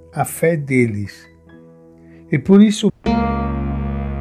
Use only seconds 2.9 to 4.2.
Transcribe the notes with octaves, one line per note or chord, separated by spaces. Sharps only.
C#2 G#3 A#3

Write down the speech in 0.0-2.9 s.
a fé deles e por isso